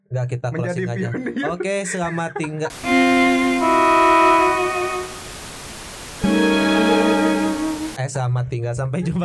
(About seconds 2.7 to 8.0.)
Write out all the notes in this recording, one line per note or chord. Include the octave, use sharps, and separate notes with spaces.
C4 F4
E4 F#4 D#5
G3 A3 C#4 D#4 A#4 G#5